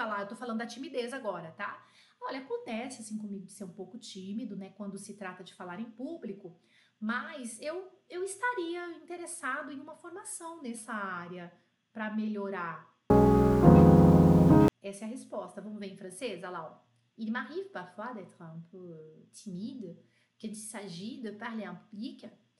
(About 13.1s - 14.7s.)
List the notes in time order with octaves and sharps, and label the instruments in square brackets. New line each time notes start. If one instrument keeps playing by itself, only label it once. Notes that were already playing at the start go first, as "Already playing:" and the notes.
Already playing: [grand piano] B1 B2 G#3 C#4 G#4
F2 D#3 G#3 B3 F4
C#3 G#3 D#4